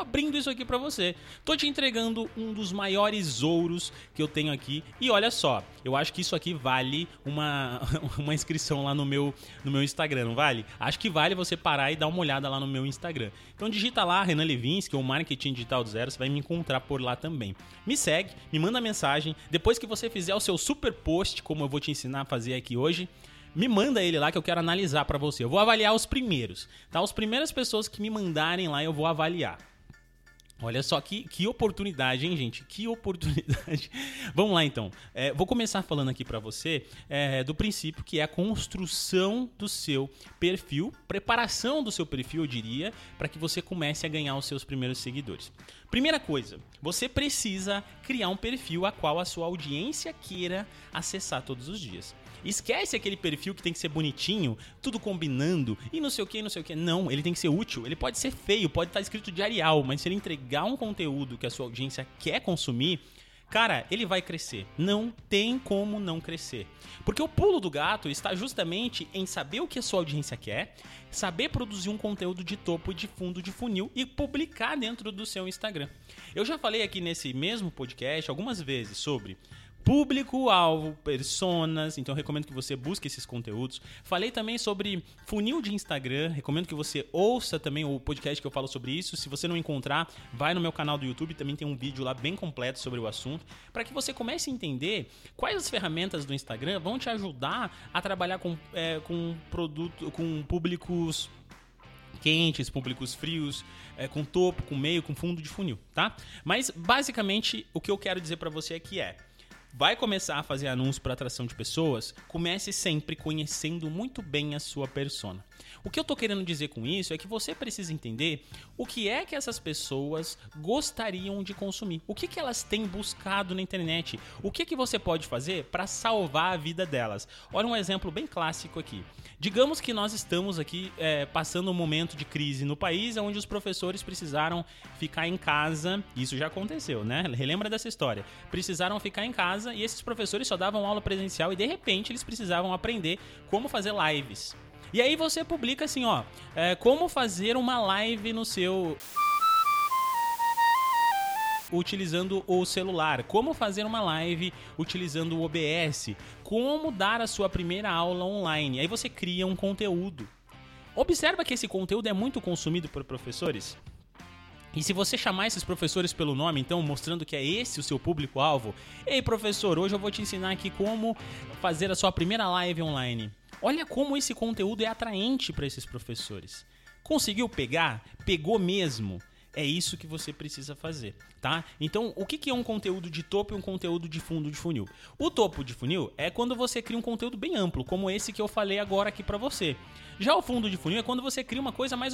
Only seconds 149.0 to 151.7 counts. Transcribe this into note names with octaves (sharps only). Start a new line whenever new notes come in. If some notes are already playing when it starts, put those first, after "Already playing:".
D6
E6
D6
C6
A#5
A#5
A#5
C6
A#5
G5
A5